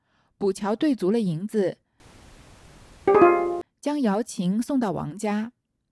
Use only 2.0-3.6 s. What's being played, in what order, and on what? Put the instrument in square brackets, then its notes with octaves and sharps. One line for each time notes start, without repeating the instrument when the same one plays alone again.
[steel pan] G4
G#4
F4